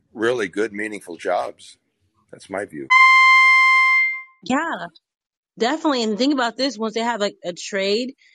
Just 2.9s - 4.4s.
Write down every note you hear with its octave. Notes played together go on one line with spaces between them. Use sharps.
C6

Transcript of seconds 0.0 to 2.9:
really good, meaningful jobs. That's my view.